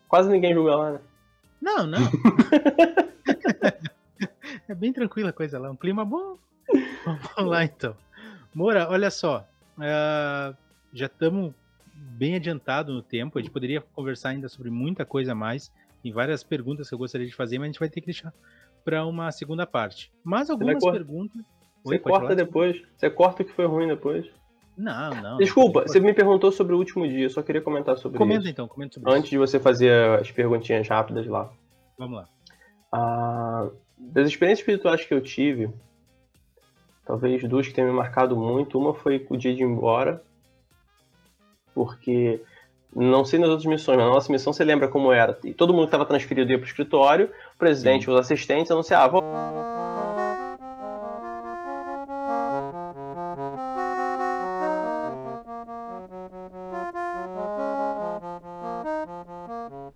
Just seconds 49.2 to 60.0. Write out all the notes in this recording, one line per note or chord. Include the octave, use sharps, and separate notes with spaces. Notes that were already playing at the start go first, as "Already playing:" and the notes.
Already playing: D#3
A#3
A#3
F3
G#3
F#4
C4
C4
G#3
A#3
F4
F4
C#4
C#4
C#4
A#3
C#3
F3
C#3
F3
C#3
C4
F#4
C4
F#4
F#3
D#4
A#3
C3
A#3
A#3
A#3
F#3
F#3
F#3
F#3
F4
F4
F#3
G#3
C#4
G#3
F3
F3
F3
A#3
D#4
F3
F3
A#3
C#3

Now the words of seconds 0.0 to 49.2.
Quase ninguém julga lá, né? Não, não. é bem tranquila a coisa lá, um clima bom. Vamos lá, então. Moura, olha só. ah, já estamos bem adiantado no tempo. A gente poderia conversar ainda sobre muita coisa a mais. Tem várias perguntas que eu gostaria de fazer, mas a gente vai ter que deixar para uma segunda parte. Mas algumas cor- perguntas. Você Oi, pode corta falar? depois. Você corta o que foi ruim depois. Não, não. Desculpa, não. você me perguntou sobre o último dia. Eu só queria comentar sobre Comenta isso. então, comenta sobre Antes isso. de você fazer as perguntinhas rápidas lá. Vamos lá. Ah, das experiências espirituais que eu tive, talvez duas que tenham me marcado muito. Uma foi o dia de ir embora, porque não sei nas outras missões, mas na nossa missão você lembra como era. E todo mundo que estava transferido ia para o escritório, o presidente, os assistentes anunciavam,